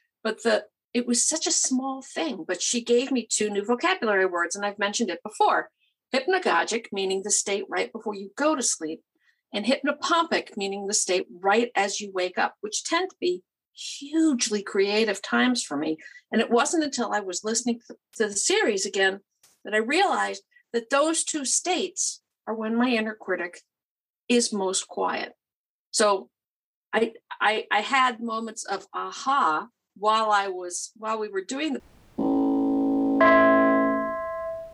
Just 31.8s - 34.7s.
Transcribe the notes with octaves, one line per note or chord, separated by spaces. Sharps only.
A1
E5 C6 G#6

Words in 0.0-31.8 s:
But the it was such a small thing, but she gave me two new vocabulary words, and I've mentioned it before. Hypnagogic, meaning the state right before you go to sleep, and hypnopompic, meaning the state right as you wake up, which tend to be hugely creative times for me. And it wasn't until I was listening to the series again that I realized that those two states are when my inner critic is most quiet. So I, I, I had moments of aha while I was while we were doing the